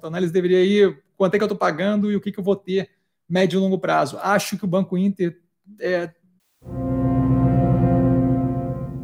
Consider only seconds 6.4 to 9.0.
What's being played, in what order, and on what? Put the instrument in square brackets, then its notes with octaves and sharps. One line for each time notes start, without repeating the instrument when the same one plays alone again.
[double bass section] F#1 B1 C3 E3 F3 C4